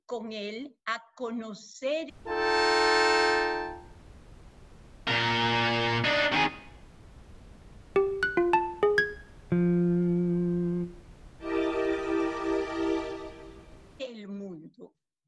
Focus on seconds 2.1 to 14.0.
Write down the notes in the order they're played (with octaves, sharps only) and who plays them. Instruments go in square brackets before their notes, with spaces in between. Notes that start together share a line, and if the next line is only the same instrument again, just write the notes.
[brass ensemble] D#4 F4 A4 G5 A5
[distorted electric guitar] A#2 A#4
D4 D#4
D#3 G#4
[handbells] G4
F#6
F4
A5
G#4
G#6
[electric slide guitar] F3
[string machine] E4 G4 A#4 D#5 A5 D6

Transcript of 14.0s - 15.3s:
el mundo,